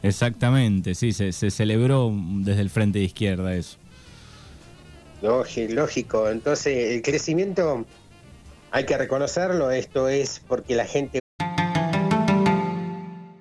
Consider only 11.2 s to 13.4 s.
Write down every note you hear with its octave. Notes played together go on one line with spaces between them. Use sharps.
F3
F3
E3
G3
A3
G3
F3